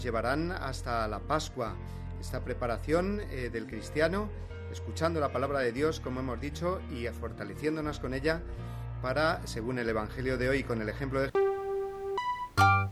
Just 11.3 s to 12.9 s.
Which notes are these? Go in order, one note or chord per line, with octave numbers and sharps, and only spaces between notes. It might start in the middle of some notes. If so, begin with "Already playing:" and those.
G4
B5
G2 G5 D6 F6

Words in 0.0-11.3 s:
llevarán hasta la Pascua. Esta preparación eh, del cristiano, escuchando la palabra de Dios, como hemos dicho, y fortaleciéndonos con ella para, según el Evangelio de hoy, con el ejemplo de